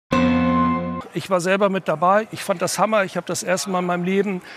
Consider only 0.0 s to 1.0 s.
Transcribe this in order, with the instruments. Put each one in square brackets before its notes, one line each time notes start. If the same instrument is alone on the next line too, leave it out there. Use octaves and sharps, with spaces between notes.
[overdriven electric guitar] F2 [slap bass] B3 [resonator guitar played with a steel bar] C5 [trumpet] C6